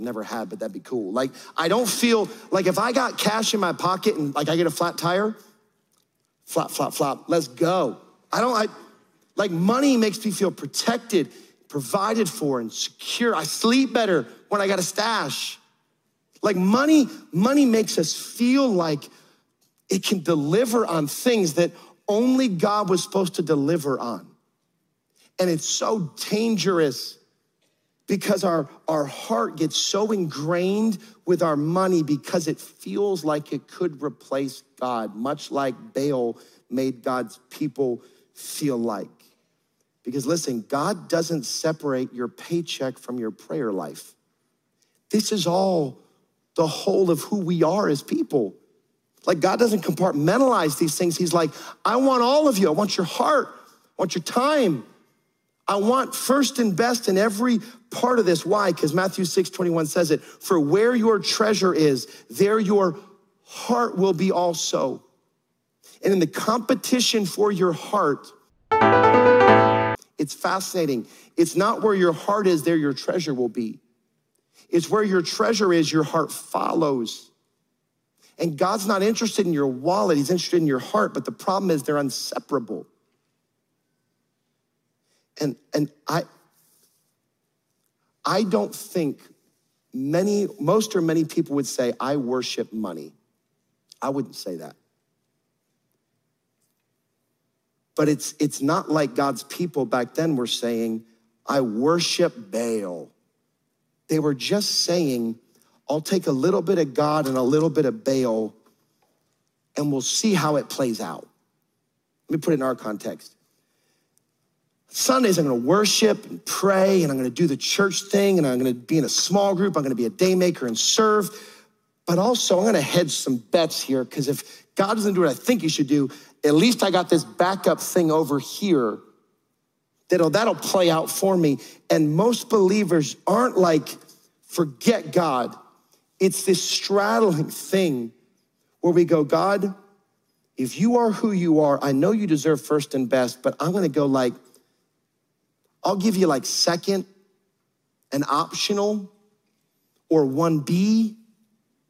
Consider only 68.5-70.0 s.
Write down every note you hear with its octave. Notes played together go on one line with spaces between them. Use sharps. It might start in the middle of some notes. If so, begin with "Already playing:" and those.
A4
A2 G4
B4
A4
B3
B4
G4
A2 A4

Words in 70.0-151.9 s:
it's fascinating. It's not where your heart is, there your treasure will be. It's where your treasure is, your heart follows. And God's not interested in your wallet, He's interested in your heart, but the problem is they're inseparable. And, and I, I don't think many, most or many people would say, I worship money. I wouldn't say that. But it's, it's not like God's people back then were saying, I worship Baal. They were just saying, I'll take a little bit of God and a little bit of Baal, and we'll see how it plays out. Let me put it in our context. Sundays, I'm gonna worship and pray, and I'm gonna do the church thing, and I'm gonna be in a small group, I'm gonna be a daymaker and serve. But also, I'm gonna hedge some bets here, because if God doesn't do what I think He should do, at least I got this backup thing over here that'll, that'll play out for me. And most believers aren't like, forget God. It's this straddling thing where we go, God, if you are who you are, I know you deserve first and best, but I'm gonna go like, I'll give you like second and optional or 1B.